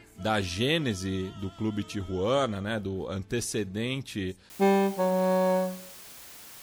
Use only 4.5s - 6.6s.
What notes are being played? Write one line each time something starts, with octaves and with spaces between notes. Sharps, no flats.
G3
F#3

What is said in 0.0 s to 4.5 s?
da gênese do clube Tijuana, né? Do antecedente